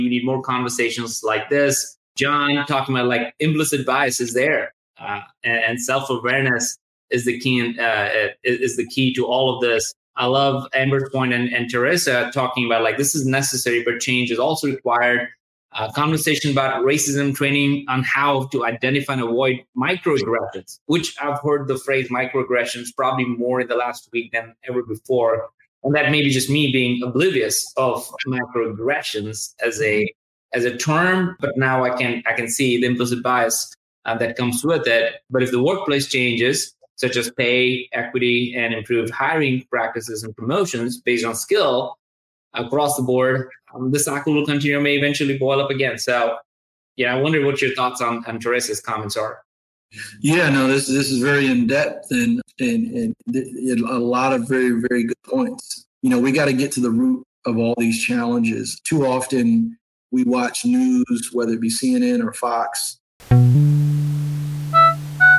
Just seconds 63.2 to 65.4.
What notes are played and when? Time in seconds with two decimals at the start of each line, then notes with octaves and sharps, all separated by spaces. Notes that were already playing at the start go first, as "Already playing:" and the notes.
63.31 B2
63.55 D3
64.74 E5
65.21 F#5